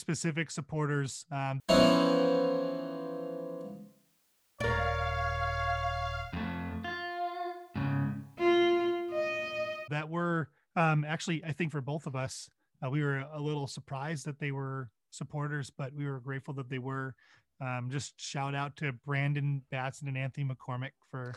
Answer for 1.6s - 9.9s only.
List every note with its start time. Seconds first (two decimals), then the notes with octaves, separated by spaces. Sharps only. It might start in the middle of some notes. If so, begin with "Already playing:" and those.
1.69 E3 F3 B3 C#4 D#4 E4
4.60 D#1 A#4 C#5 D5 F5
6.33 F2 A3
6.84 F4
7.75 G#2 C#3
8.39 F4
9.12 D#5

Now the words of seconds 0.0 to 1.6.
specific supporters um,